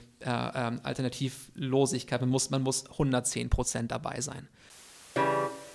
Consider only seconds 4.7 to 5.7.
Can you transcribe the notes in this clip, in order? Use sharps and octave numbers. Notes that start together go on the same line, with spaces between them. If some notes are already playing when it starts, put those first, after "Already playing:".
C#3 E3 G3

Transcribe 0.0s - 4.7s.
äh, äh, Alternativlosigkeit. Man muss, man muss 110 Prozent dabei sein